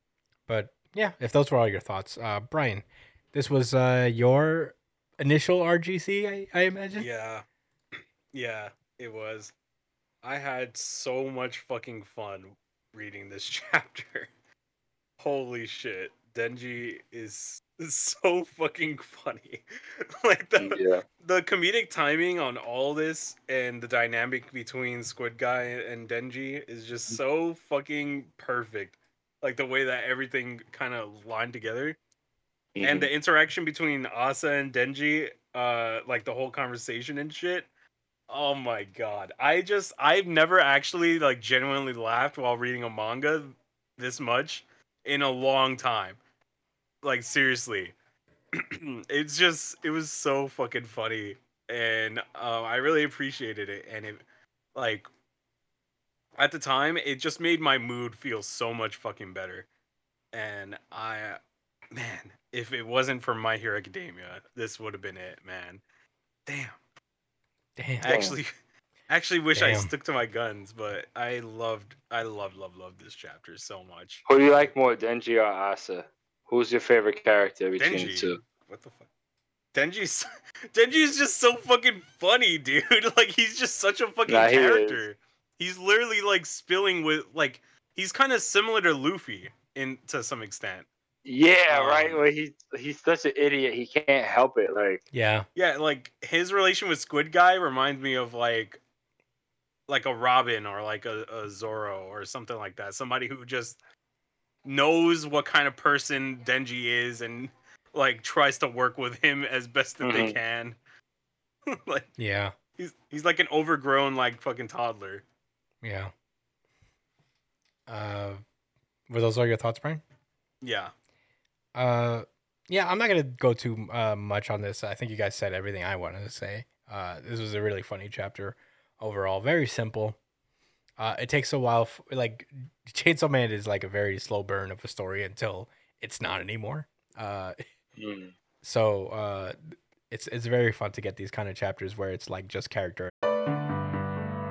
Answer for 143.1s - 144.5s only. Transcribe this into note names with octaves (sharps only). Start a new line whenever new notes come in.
A3 B4 D5
D3
G2
G2
A3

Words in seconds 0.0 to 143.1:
but yeah, if those were all your thoughts, uh, Brian, this was uh your initial RGC, I, I imagine. Yeah. Yeah, it was. I had so much fucking fun reading this chapter. Holy shit. Denji is, is so fucking funny. like the yeah. the comedic timing on all this and the dynamic between Squid Guy and Denji is just so fucking perfect. Like the way that everything kind of lined together Mm-hmm. and the interaction between Asa and Denji, uh, like the whole conversation and shit. Oh my god! I just I've never actually like genuinely laughed while reading a manga this much in a long time. Like seriously, it's just it was so fucking funny, and uh, I really appreciated it. And it like at the time, it just made my mood feel so much fucking better. And I, man, if it wasn't for My Hero Academia, this would have been it, man. Damn. Damn. I actually, actually wish I stuck to my guns, but I loved, I loved, loved, loved this chapter so much. Who do you like more, Denji or Asa? Who's your favorite character between the Denji, two? what the fuck? Denji's, Denji's just so fucking funny, dude. Like he's just such a fucking Nah, he character. He's literally like spilling with like he's kind of similar to Luffy in to some extent. Yeah, Um, right. Well, he he's such an idiot. He can't help it. Like, Yeah. Yeah, like his relation with Squid Guy reminds me of like like a Robin or like a, a Zoro or something like that. Somebody who just knows what kind of person Denji is and like tries to work with him as best that they Mhm. can. like Yeah. he's he's like an overgrown like fucking toddler. Yeah. Uh, were those all your thoughts, Brian? Yeah. Uh, yeah, I'm not gonna go too uh, much on this. I think you guys said everything I wanted to say. Uh, this was a really funny chapter overall. Very simple. Uh, it takes a while. F- like Chainsaw Man is like a very slow burn of a story until it's not anymore. Uh, mm, so uh, it's it's very fun to get these kind of chapters where it's like just character